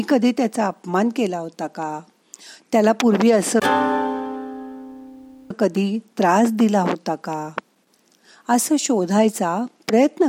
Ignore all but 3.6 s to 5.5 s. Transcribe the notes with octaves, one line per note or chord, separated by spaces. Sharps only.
C4 D4 G#4 D5